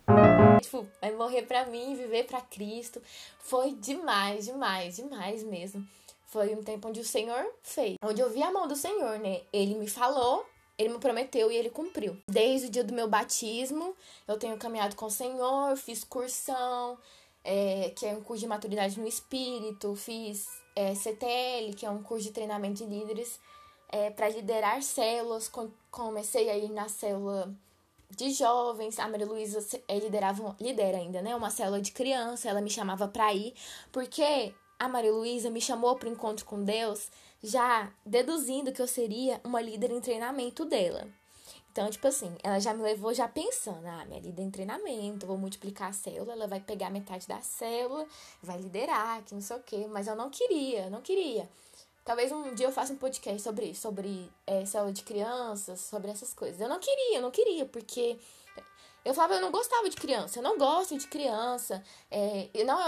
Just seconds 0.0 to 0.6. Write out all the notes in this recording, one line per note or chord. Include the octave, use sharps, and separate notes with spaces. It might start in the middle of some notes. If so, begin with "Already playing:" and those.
A#2 G#3
D#5
A#1 E5
A#2 G#3